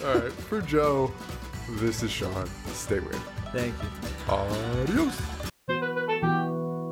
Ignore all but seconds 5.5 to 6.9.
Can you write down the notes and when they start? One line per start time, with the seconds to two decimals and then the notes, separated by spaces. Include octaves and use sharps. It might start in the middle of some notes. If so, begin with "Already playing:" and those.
5.68 E3 B3 F#4 C5
5.82 B4
5.95 B4
6.09 A4
6.22 E3 B3 F#4 G4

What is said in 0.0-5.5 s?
All right, for Joe, this is Sean. Stay weird. Thank you. Adios.